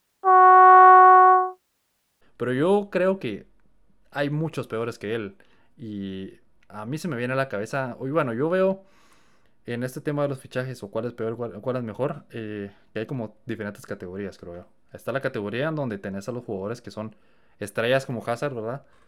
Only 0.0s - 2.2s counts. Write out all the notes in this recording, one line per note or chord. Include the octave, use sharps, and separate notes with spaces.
F#4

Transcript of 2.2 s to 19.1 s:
Pero yo creo que hay muchos peores que él. Y a mí se me viene a la cabeza. Hoy, bueno, yo veo en este tema de los fichajes o cuál es peor, cuál, es mejor, eh, que hay como diferentes categorías, creo yo. Está la categoría en donde tenés a los jugadores que son estrellas como Hazard, ¿verdad?